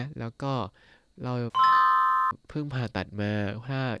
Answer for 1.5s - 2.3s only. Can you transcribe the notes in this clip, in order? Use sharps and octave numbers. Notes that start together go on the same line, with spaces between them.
C6 D#6 E6 G6 A6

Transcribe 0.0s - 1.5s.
แล้วก็เรา